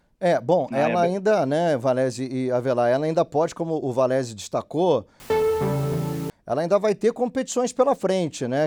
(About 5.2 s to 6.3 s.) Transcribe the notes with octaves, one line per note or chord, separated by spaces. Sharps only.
E2 A4
C#3 G3
E2